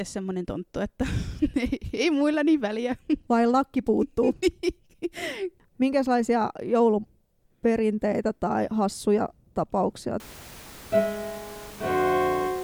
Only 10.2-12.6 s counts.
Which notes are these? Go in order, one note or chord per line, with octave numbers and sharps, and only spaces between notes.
G#3 E5
F2 D3 A3 F#4 C5